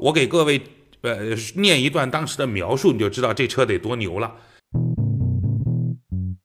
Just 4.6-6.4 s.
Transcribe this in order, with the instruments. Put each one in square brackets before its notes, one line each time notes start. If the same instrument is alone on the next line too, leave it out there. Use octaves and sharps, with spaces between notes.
[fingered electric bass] B2 E3
A2 C#3
F#2 B2
A2 C#3
C#3
B2 E3
F#2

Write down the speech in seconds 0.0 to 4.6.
我给各位呃念一段当时的描述，你就知道这车得多牛了。